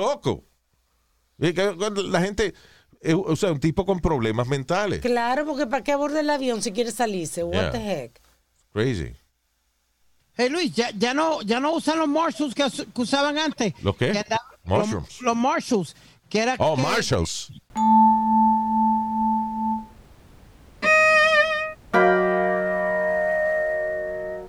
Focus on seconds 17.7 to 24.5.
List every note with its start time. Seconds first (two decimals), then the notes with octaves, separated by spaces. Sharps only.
17.76 A3 A5
20.84 D#5
21.94 F#3 A#3 D#5 G5 B5